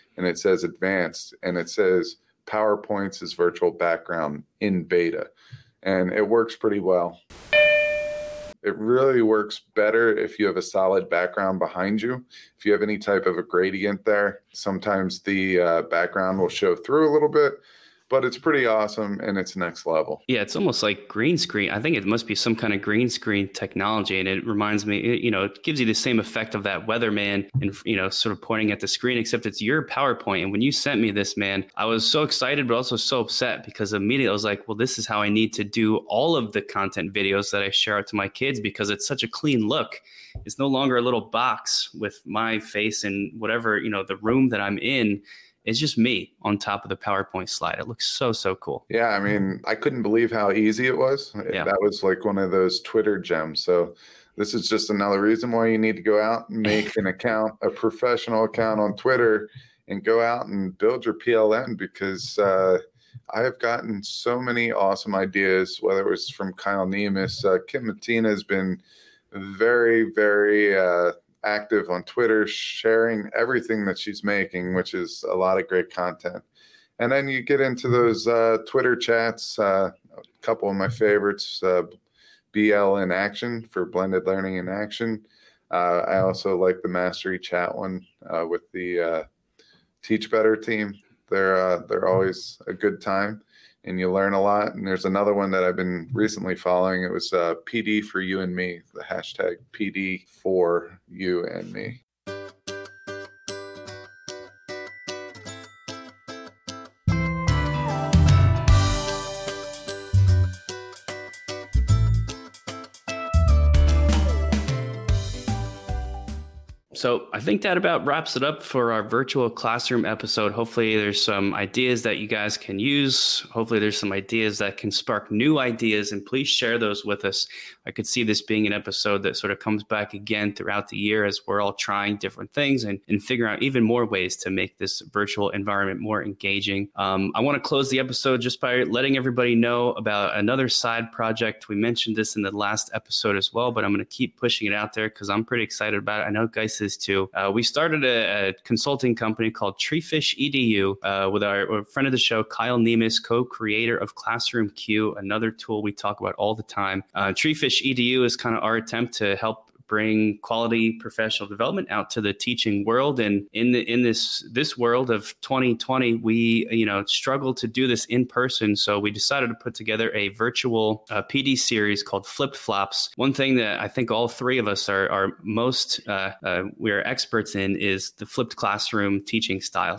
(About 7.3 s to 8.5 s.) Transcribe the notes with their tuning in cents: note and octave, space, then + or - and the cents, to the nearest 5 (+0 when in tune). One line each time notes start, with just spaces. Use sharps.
D5 +30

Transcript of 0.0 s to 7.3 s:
and it says Advanced, and it says PowerPoints as virtual background in beta. And it works pretty well.